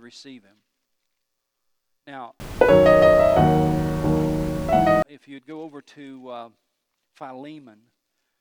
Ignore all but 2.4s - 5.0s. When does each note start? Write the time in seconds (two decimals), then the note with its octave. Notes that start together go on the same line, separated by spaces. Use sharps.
2.61 B4
2.68 F#2 D#3 F#3 C#5
2.86 D#5
3.02 D#5
3.19 E5
3.36 D#2 D#3 F#3 F#5
4.04 D#2 D#3 F#3
4.69 E5
4.72 G#2 E3 F#5
4.87 D#5